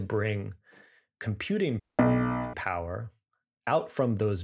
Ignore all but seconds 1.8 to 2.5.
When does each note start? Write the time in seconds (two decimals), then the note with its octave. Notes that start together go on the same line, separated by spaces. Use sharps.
1.99 B1